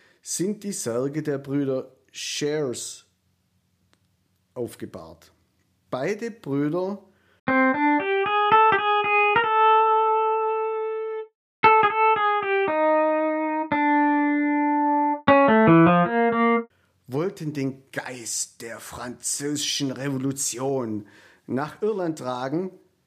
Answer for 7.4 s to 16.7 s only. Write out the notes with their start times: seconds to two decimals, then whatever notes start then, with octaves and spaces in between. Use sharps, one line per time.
7.48 C4
7.74 D4
8.00 G4
8.26 G#4
8.52 A4
8.72 G4
8.78 G#4
9.04 G#4
9.36 A#4
9.44 A4
11.64 A4
11.83 G#4
11.90 A4
12.16 G#4
12.43 G4
12.68 D#4
13.72 D4
15.28 C#4
15.48 A3
15.67 E3
15.87 F3
16.06 A#3
16.32 A#3